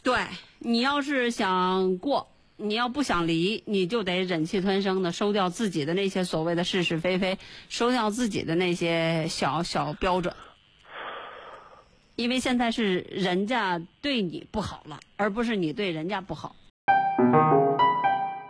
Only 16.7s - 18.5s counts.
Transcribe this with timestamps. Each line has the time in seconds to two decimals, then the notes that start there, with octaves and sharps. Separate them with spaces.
16.88 G5
17.19 B2
17.33 D#3
17.51 C#3
17.79 B5
18.04 G5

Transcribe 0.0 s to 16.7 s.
对你要是想过，你要不想离，你就得忍气吞声的收掉自己的那些所谓的是是非非，收掉自己的那些小小标准。因为现在是人家对你不好了，而不是你对人家不好